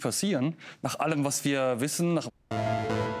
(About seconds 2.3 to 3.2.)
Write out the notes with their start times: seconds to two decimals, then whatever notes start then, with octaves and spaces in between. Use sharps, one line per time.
2.51 A2 F5
2.59 E5
2.66 F5
2.83 A4
2.90 A2 B4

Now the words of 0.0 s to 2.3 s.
passieren, nach allem, was wir wissen, nach